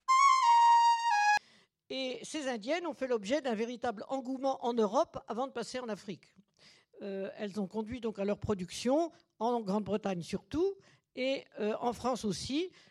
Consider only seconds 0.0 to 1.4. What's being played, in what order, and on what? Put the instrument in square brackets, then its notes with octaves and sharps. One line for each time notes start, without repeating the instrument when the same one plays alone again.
[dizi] C6
C#6
C6
A#5
G#5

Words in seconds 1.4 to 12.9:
Et ces indiennes ont fait l'objet d'un véritable engouement en Europe avant de passer en Afrique. Euh, elles ont conduit donc à leur production en Grande-Bretagne surtout et euh, en France aussi,